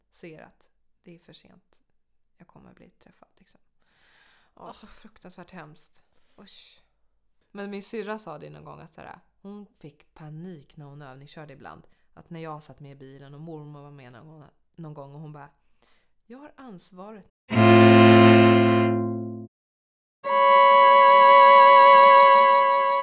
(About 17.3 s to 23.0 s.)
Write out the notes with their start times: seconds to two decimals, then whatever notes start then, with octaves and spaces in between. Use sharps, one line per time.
17.53 A2 C4 F4
20.29 C#5 B5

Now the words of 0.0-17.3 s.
ser att det är för sent. Jag kommer bli träffad. Liksom. Åh, så fruktansvärt hemskt. Usch. Men min syrra sa det någon gång att så här, hon fick panik när hon övningskörde ibland. Att när jag satt med i bilen och mormor var med någon gång, någon gång och hon bara Jag har ansvaret